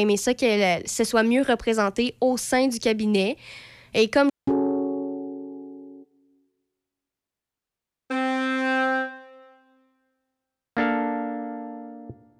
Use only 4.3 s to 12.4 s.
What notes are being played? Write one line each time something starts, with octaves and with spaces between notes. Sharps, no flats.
C#4 F#4 G#4 A4
C4
A#3 D4 A4 F5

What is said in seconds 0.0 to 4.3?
aimé ça que ce soit mieux représenté au sein du cabinet. Et comme